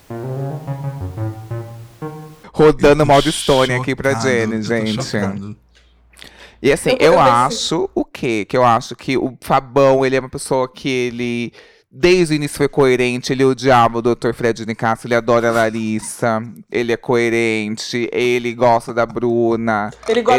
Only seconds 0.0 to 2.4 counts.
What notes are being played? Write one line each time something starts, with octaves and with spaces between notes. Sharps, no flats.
A#2
C3
C#3
D#3
C#3
C#3
F#2
A2
A#2
D#3